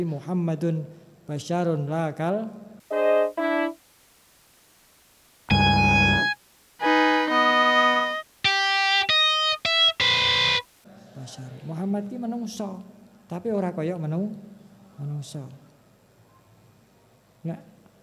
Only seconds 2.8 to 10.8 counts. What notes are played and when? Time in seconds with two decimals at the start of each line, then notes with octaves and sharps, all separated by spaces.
2.90 D4 G#4 C5 D#5
3.37 D4 E4
5.51 C#2 G2 G#5
6.82 D#4 B4 G#5
7.30 B3 D#5
8.45 G4
9.10 D#5
9.66 E5
10.01 B4 C5